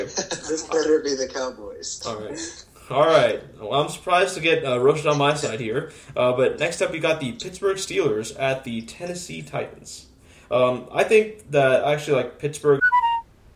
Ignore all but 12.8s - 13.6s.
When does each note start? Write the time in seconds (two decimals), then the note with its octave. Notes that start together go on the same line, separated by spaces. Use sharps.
12.81 F#6
12.91 B5
13.02 A#5